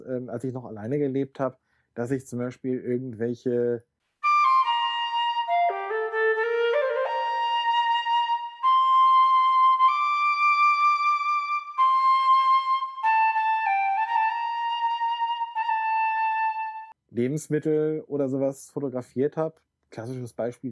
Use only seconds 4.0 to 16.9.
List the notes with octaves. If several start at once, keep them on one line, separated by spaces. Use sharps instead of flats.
D6
C6
A#5
F5
G4
A4
A4
A4
A#4
D5
C5
A#4
C5
A#5
C6
C6
D6
C6
A5
A5
G5
A5
A#5
A5
A#5
A5
A#5
A5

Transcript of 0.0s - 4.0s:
ähm, als ich noch alleine gelebt habe, dass ich zum Beispiel irgendwelche